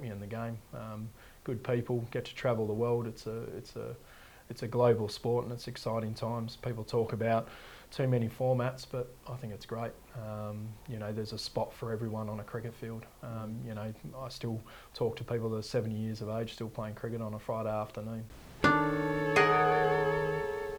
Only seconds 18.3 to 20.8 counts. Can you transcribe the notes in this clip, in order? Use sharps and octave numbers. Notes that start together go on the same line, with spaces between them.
D#3 D4 A4 C#5
G#4 A#4 D#5 F#5